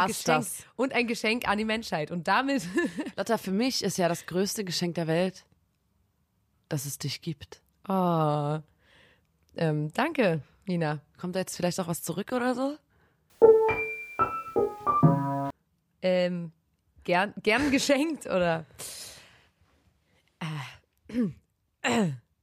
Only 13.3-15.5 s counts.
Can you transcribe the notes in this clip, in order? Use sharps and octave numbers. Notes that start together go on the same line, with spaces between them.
A4
D7
E6
G#4
D6
C#3